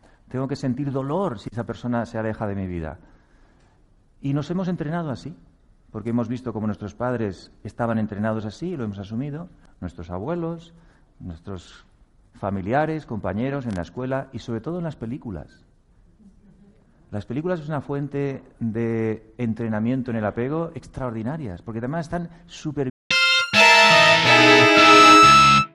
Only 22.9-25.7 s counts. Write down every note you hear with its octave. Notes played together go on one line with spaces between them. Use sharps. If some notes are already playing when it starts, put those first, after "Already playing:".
C5 F6
G#3 A#4 E5 A5 A6
E3 D#4 D#5
B2 B3 D#4 E4 G#4 A4
B3 D4 E6
C#2